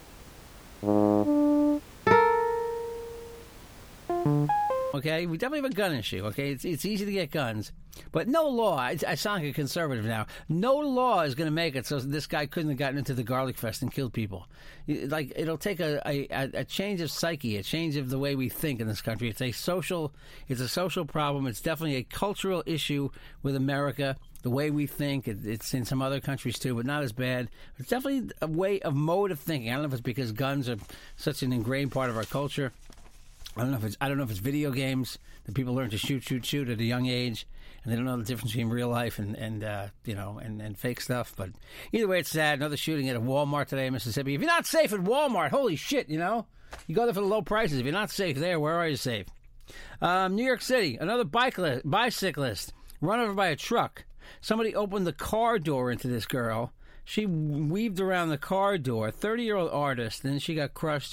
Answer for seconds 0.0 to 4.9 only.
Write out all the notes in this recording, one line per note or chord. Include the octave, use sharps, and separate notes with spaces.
G#2
D4
A4 A#4
F4
D3
G#5
C5